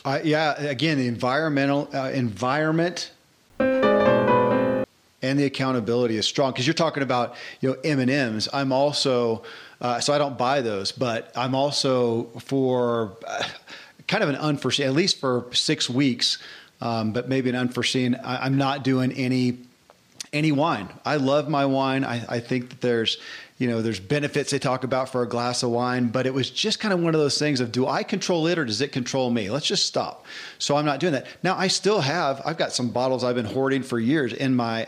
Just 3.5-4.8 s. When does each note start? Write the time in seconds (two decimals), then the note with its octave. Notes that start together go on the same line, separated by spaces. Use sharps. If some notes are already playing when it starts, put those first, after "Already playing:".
3.60 C4
3.83 G#3 D5
4.00 D5
4.05 B2 C5
4.28 B2 B4
4.51 C4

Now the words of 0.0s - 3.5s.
I, yeah. Again, the environmental uh, environment